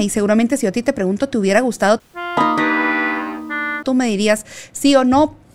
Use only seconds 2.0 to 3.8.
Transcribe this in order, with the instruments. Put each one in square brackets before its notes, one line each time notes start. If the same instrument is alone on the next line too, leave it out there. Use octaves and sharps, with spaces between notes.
[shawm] F4
[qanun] A#3 D#4 [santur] B5 D#6
[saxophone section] G2 [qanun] D#4 [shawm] B4
[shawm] D4